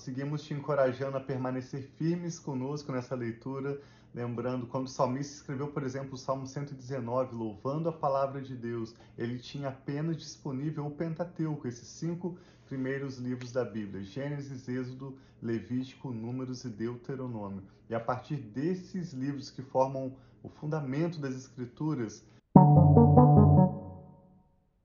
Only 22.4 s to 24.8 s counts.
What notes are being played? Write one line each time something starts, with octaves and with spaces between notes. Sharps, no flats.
D3 F#3
F#2 F3
D3 A#3
D3 B3
F#2 G#3
F#3